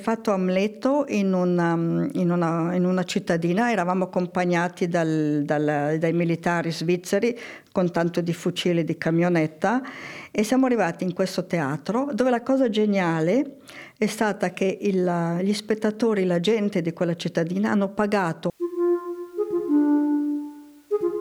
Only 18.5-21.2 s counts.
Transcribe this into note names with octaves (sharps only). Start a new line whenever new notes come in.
F4
F4
G#4
F4
D4
G#4
F4